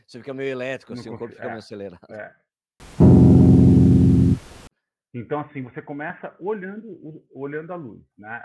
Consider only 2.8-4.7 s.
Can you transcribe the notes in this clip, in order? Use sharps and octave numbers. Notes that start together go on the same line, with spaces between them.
C2 F2 G#2 B2